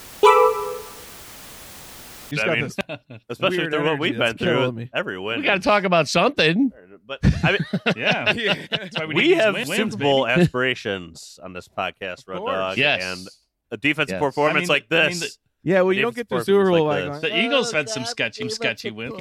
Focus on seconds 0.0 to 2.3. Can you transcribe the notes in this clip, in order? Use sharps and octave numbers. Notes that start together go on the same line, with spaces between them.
G#4 A4 B4 B5 D6 E6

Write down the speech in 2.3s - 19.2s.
you just I mean, especially through what we've been through. me. Every win. we got to talk about something. But I mean, yeah. We, we, have wins, Super baby. Aspirations on this podcast, Red course. Dog. Yes. And a defensive Yes. performance I mean- like I this mean, Yeah, well, you If don't get the Super Bowl like by The Eagles "Oh, had some sketchy, sketchy a wins.